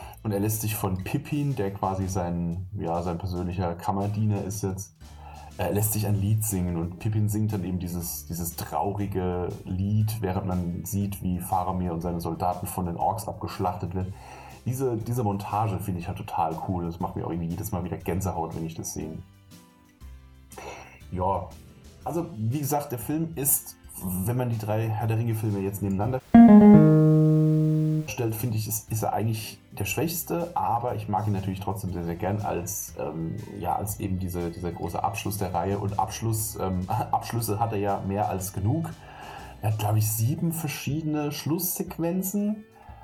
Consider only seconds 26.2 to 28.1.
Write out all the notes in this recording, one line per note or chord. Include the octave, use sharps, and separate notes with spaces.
A#3
G#3
G#3
D#3